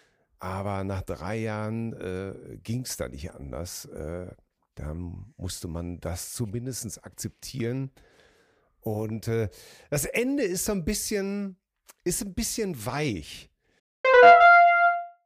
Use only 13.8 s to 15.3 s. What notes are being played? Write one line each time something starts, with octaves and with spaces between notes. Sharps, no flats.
C5
B4
F5
E5
F5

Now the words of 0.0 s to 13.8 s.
Aber nach drei Jahren äh, ging es da nicht anders. Äh, da musste man das zumindest akzeptieren. Und äh, das Ende ist so ein bisschen, ist ein bisschen weich.